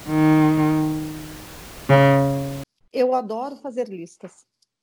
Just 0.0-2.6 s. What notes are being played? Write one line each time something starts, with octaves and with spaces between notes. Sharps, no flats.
D#3
C#3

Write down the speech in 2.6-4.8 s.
Eu adoro fazer listas